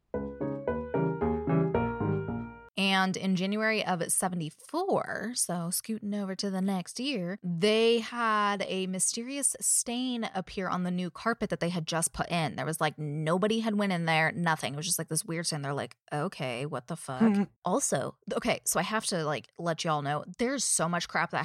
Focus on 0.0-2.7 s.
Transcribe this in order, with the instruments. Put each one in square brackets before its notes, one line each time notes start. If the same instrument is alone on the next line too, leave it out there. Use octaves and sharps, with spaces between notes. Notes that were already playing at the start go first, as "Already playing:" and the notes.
[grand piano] C#2 B4
C#3 G#3 D#4 C#5
D#2 B4
C#3 E3 G3 A#4
D#2 G#4
C#3 E3 G3
A#1 A#4
G#2 D#3 G3
A#1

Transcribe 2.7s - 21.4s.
And in January of 74, so scooting over to the next year, they had a mysterious stain appear on the new carpet that they had just put in. There was like nobody had went in there, nothing. It was just like this weird stain. They're like, okay, what the fuck? Also, okay, so I have to like let y'all know there's so much crap that